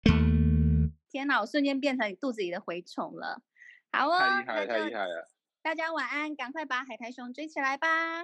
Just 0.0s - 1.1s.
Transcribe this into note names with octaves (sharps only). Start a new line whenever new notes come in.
D#2 A3